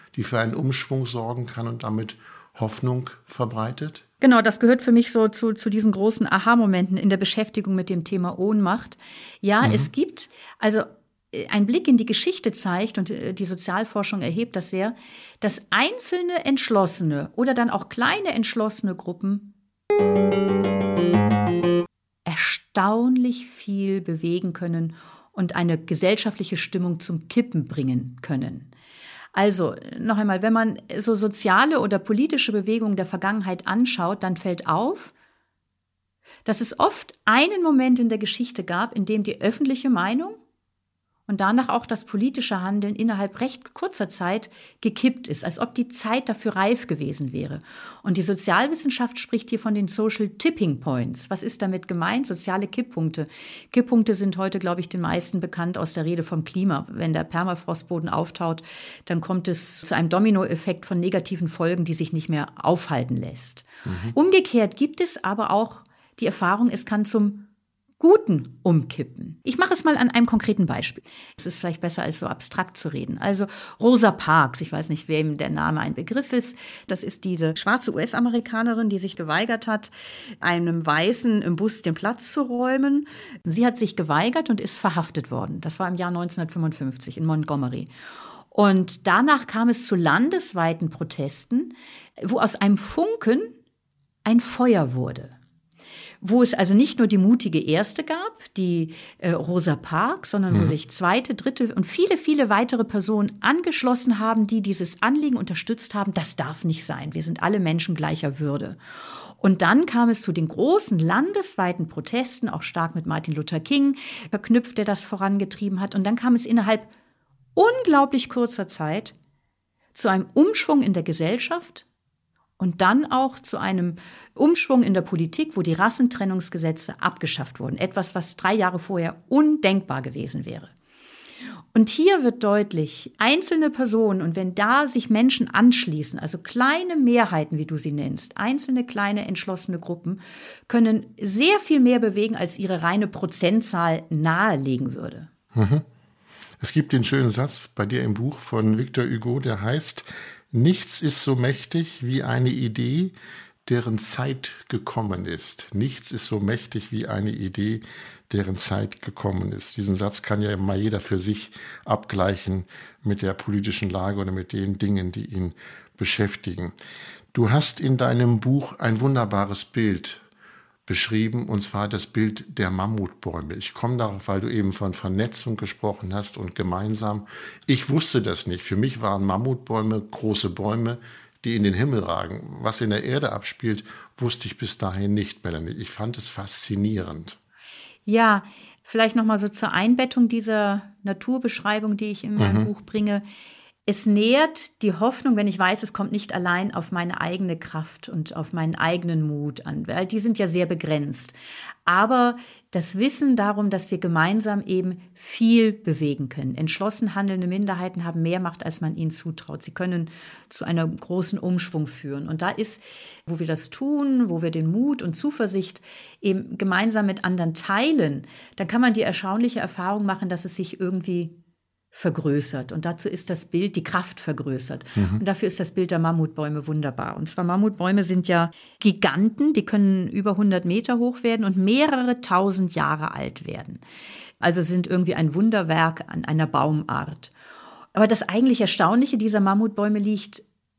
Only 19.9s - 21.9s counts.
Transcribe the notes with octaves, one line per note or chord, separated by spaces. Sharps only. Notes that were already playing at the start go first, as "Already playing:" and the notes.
Already playing: G#4
G2
G3
G3
G2
G2
G3
F3
G#2
G#2
F3
F3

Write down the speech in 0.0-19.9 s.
die für einen Umschwung sorgen kann und damit Hoffnung verbreitet? Genau, das gehört für mich so zu, zu diesen großen Aha-Momenten in der Beschäftigung mit dem Thema Ohnmacht. Ja, mhm. es gibt, also äh, ein Blick in die Geschichte zeigt, und äh, die Sozialforschung erhebt das sehr, dass einzelne entschlossene oder dann auch kleine entschlossene Gruppen